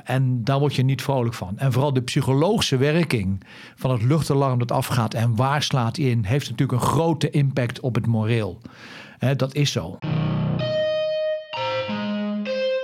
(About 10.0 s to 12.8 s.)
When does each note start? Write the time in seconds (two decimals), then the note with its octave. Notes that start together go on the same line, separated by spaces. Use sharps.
10.04 B1 D#3
10.60 D#5
11.54 C5 A#5
11.89 G#3
12.47 C5